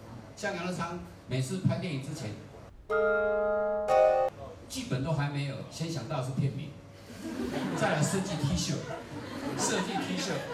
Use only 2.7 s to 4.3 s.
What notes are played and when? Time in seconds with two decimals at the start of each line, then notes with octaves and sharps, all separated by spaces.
2.90 G#3 A#3 A4 D#6 F6
3.88 D4 F#4 C5 D#5 G5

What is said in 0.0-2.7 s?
像杨德昌每次拍电影之前，